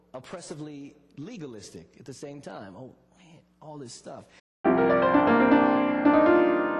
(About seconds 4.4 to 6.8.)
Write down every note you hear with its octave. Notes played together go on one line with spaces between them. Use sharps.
C2 C3 F3 G4
A#4
D5
C5
D4
A#3
C4
D4
D4
D#4
F4